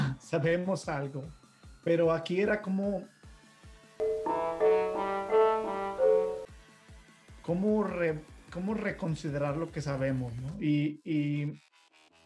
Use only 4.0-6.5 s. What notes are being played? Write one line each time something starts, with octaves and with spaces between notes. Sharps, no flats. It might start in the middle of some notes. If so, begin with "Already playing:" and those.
Already playing: A4 D#5 F#5
E3 E4
F#3 A4 D#5 F#5
G3 E4
A3 A4 D#5 F#5
G3 E4
F#3 A4 C5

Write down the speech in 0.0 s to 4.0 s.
sabemos algo, pero aquí era como,